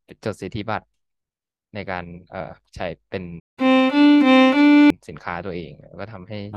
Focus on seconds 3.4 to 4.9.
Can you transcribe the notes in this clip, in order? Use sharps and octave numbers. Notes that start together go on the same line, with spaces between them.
C4
D4
C4
D4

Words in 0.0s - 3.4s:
จดสิทธิบัตรในการเอ่อใช้เป็น